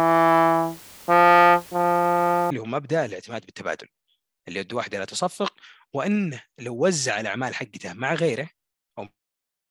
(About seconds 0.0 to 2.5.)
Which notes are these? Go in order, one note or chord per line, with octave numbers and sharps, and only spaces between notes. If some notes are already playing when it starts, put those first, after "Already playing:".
Already playing: E3
F3
F3